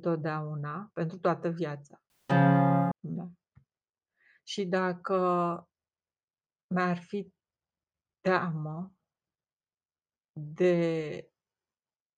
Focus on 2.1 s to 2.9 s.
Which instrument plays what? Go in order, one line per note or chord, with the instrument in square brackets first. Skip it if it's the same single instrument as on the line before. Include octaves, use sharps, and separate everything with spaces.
[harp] C#3 F3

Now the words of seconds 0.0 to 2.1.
totdeauna, pentru toată viața